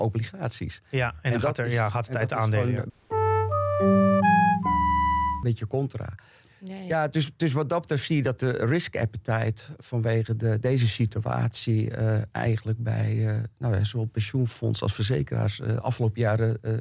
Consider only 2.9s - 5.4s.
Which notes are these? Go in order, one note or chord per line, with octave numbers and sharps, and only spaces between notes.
G2 A4
D5 D#6
A2 G3 G4
F3 G#5
D2 B5